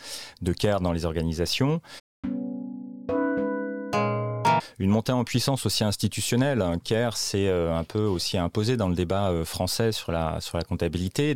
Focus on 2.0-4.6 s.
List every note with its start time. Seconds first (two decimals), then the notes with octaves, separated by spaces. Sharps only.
2.24 G3 B3 C#4
3.09 C#4 D#4 B4 E5
3.37 G#3 B4
3.93 A#2 G#3 C#5 F5
4.45 D3 E3 A#3 A#5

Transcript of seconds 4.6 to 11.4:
Une montée en puissance aussi institutionnelle. Hein. CARE, c'est un peu aussi imposé dans le débat français sur la, sur la comptabilité,